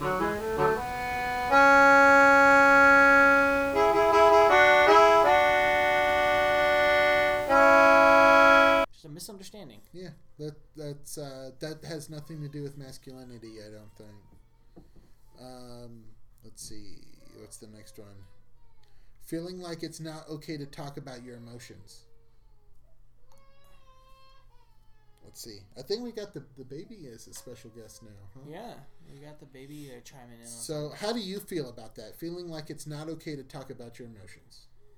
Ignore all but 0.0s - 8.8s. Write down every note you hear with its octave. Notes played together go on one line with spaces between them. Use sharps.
D3 F#3
E3 G#3
A3
D3 F#3 A3
B3
C#4
E4 G#4
E4 G#4
E4 G#4
E4 G#4
D4 F#4
E4 G#4
D4 F#4
C#4 E4